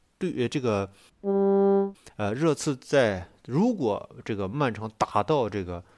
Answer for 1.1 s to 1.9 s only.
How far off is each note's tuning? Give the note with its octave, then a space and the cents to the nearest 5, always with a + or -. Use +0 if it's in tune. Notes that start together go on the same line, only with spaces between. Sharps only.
G3 +10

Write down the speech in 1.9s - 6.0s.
呃，热刺在如果这个曼城打到这个